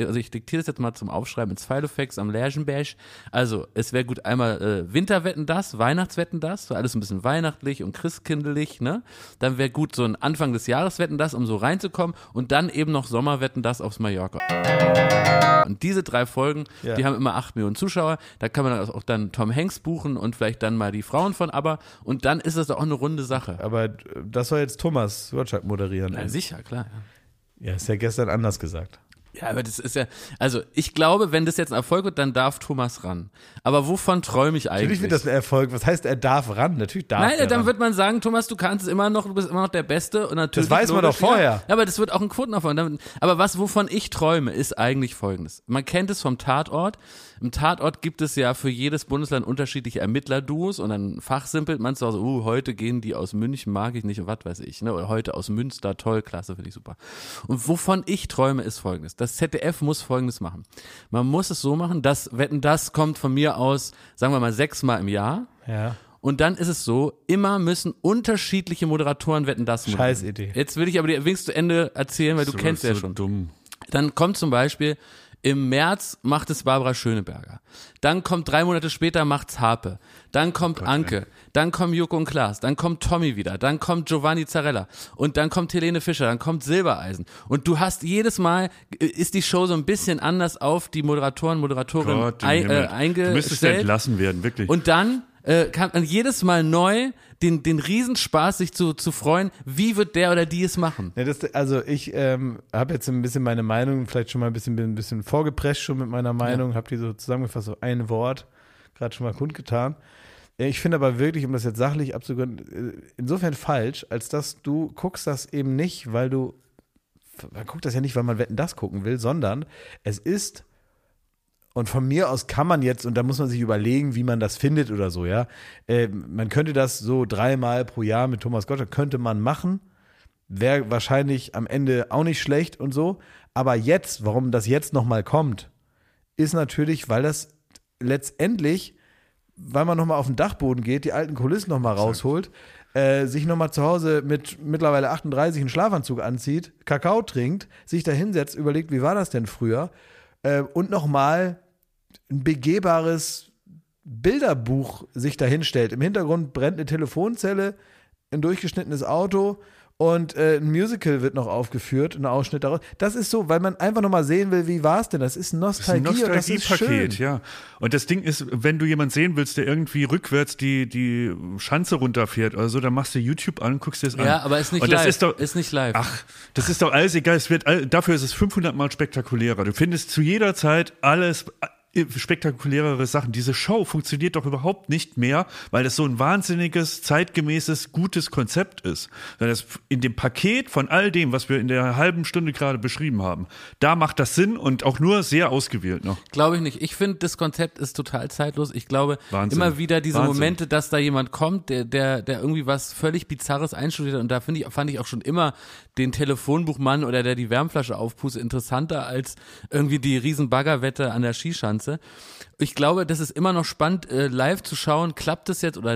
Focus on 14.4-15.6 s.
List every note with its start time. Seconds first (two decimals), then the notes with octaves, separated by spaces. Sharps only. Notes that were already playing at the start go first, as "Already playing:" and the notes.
Already playing: F#4
14.49 F2
14.64 C3 D#3
14.80 F2
14.95 C3 D#3
15.10 G#2 F#4
15.25 D#3 F4
15.41 D#4